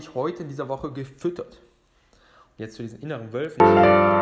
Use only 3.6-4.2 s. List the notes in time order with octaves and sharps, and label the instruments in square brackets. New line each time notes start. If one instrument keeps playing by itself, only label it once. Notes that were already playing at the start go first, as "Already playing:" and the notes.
Already playing: [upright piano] G2 F3 A4
F5
D5